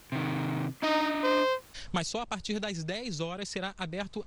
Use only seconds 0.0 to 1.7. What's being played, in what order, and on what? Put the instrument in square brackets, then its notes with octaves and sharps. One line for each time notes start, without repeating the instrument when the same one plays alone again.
[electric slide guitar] C3 D#3
[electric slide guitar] D4 D#5 A#5 [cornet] D#4
[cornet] C5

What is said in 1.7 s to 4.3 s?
mas só a partir das 10 horas será aberto